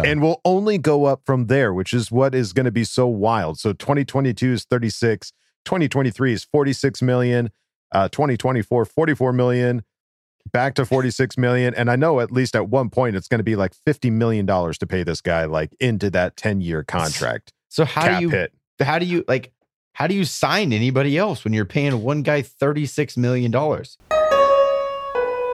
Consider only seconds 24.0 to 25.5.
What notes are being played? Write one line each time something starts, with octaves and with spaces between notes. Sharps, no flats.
D#5
C#5
B4